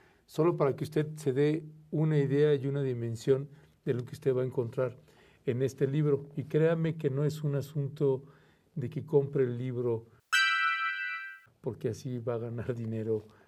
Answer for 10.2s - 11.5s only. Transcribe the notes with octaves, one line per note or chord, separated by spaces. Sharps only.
E6 F#6 G6 B6 D7